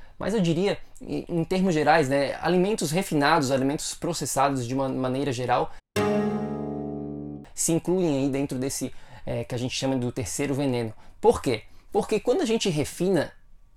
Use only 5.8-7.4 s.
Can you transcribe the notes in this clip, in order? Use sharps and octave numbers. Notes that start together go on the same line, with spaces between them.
D2 G#3